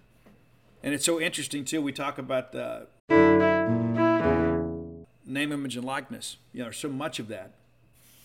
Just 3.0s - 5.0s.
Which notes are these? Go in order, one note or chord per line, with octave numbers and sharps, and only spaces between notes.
F#2 D3 E4
E4
A#2
E4
E2 C#3 E3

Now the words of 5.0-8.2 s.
name, image, and likeness. You know, there's so much of that.